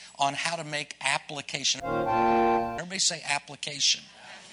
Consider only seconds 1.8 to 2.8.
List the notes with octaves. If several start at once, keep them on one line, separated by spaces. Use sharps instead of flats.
A#2 D#3 C#4 C5 F5
A#2 F4 G5 A5